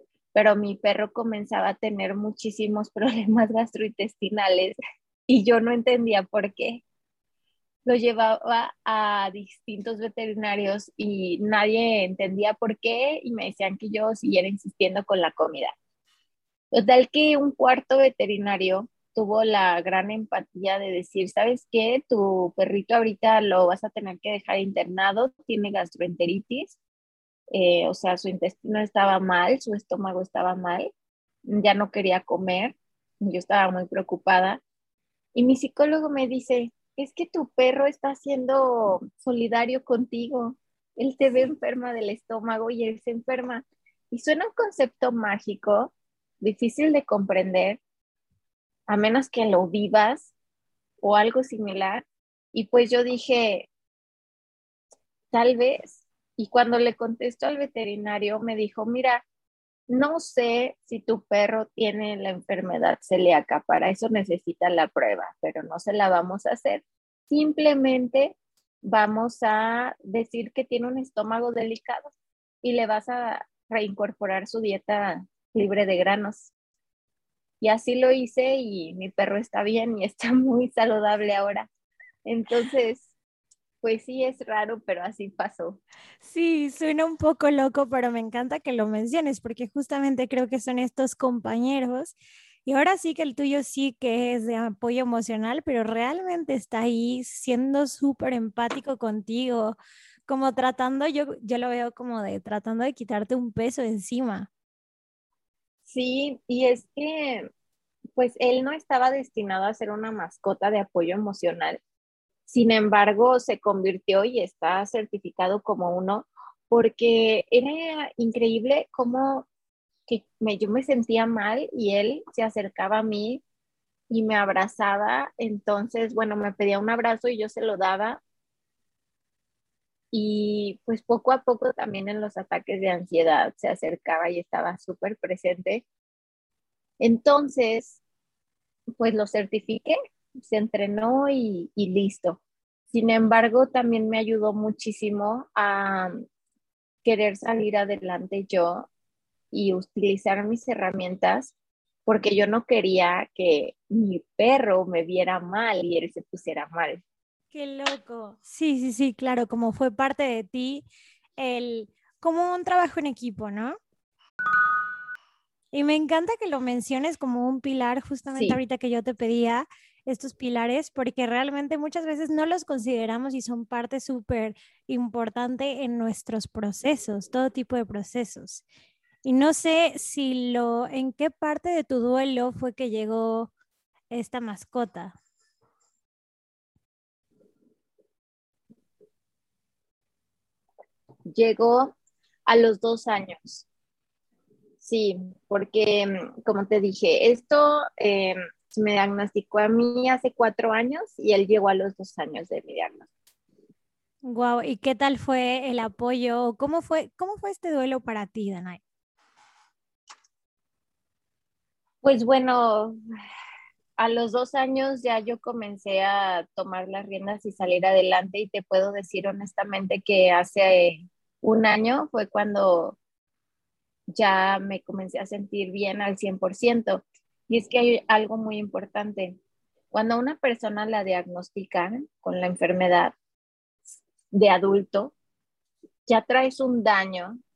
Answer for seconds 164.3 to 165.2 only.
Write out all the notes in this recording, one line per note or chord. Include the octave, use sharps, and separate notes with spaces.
F#6
D#6
F#6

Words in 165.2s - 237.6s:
Y me encanta que lo menciones como un pilar, justamente ahorita que yo te pedía estos pilares, porque realmente muchas veces no los consideramos y son parte súper importante en nuestros procesos, todo tipo de procesos. Y no sé si lo, en qué parte de tu duelo fue que llegó esta mascota. llegó a los dos años. Sí, porque mm, como te dije, esto eh, me diagnosticó a mí hace cuatro años y él llegó a los dos años de mi diagnóstico. Wow, ¿y qué tal fue el apoyo? ¿Cómo fue, cómo fue este duelo para ti, Danay? Pues bueno, a los dos años ya yo comencé a tomar las riendas y salir adelante y te puedo decir honestamente que hace un año fue cuando ya me comencé a sentir bien al 100%. Y es que hay algo muy importante. Cuando una persona la diagnostican con la enfermedad de adulto, ya traes un daño